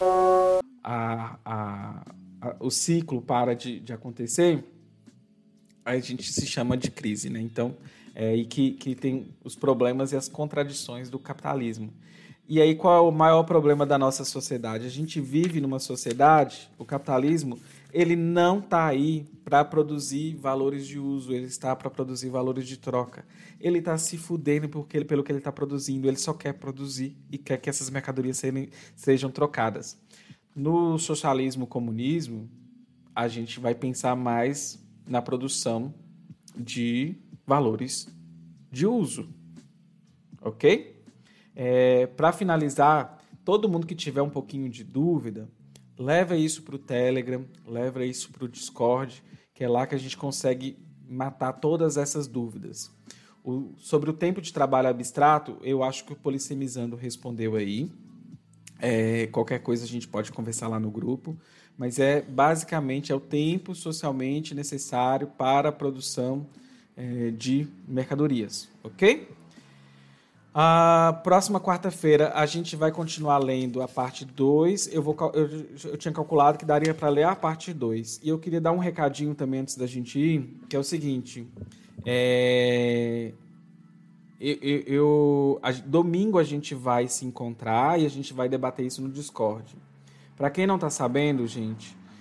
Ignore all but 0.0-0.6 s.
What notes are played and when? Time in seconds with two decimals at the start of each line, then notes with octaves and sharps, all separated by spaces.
0.01 F#3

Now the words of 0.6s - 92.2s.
a, a, a, o ciclo para de, de acontecer, a gente se chama de crise. Né? Então, é, e que, que tem os problemas e as contradições do capitalismo. E aí, qual é o maior problema da nossa sociedade? A gente vive numa sociedade, o capitalismo, ele não está aí para produzir valores de uso, ele está para produzir valores de troca. Ele está se fudendo porque, pelo que ele está produzindo, ele só quer produzir e quer que essas mercadorias sejam, sejam trocadas. No socialismo comunismo, a gente vai pensar mais na produção de valores de uso. Ok? É, para finalizar, todo mundo que tiver um pouquinho de dúvida, leva isso para o Telegram, leva isso para o Discord, que é lá que a gente consegue matar todas essas dúvidas. O, sobre o tempo de trabalho abstrato, eu acho que o Polissemizando respondeu aí. É, qualquer coisa a gente pode conversar lá no grupo, mas é basicamente é o tempo socialmente necessário para a produção é, de mercadorias, ok? A próxima quarta-feira a gente vai continuar lendo a parte 2. Eu, eu, eu tinha calculado que daria para ler a parte 2. E eu queria dar um recadinho também antes da gente ir, que é o seguinte. É, eu, eu a, domingo a gente vai se encontrar e a gente vai debater isso no Discord. Para quem não está sabendo, gente,